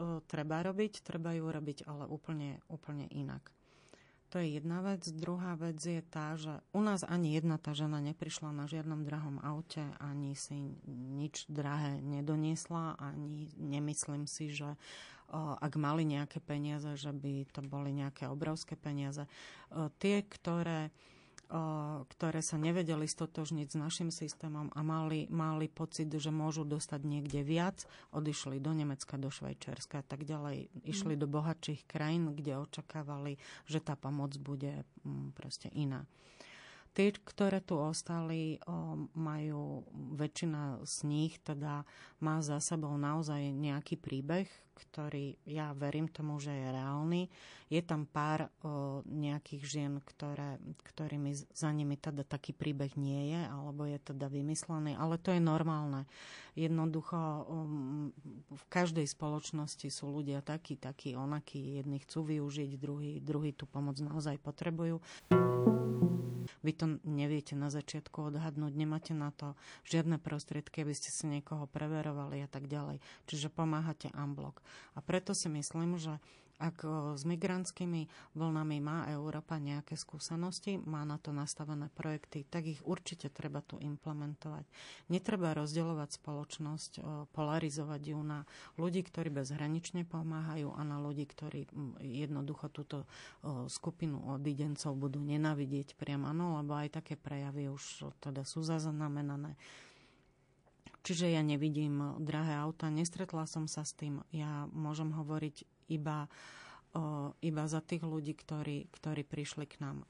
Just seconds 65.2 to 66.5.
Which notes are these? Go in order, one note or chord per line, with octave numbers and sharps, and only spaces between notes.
B2 F3
A3
F3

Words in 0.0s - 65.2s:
treba robiť, treba ju robiť ale úplne, úplne inak. To je jedna vec. Druhá vec je tá, že u nás ani jedna tá žena neprišla na žiadnom drahom aute, ani si nič drahé nedoniesla, ani nemyslím si, že ak mali nejaké peniaze, že by to boli nejaké obrovské peniaze. Tie, ktoré ktoré sa nevedeli stotožniť s našim systémom a mali, mali pocit, že môžu dostať niekde viac, odišli do Nemecka, do Švajčiarska a tak ďalej. Išli mm. do bohatších krajín, kde očakávali, že tá pomoc bude mm, proste iná. Tí, ktoré tu ostali, majú, väčšina z nich teda má za sebou naozaj nejaký príbeh, ktorý ja verím tomu, že je reálny. Je tam pár nejakých žien, ktoré, ktorými za nimi teda taký príbeh nie je, alebo je teda vymyslený, ale to je normálne. Jednoducho v každej spoločnosti sú ľudia takí, takí, onakí. Jedni chcú využiť, druhý, druhý tú pomoc naozaj potrebujú.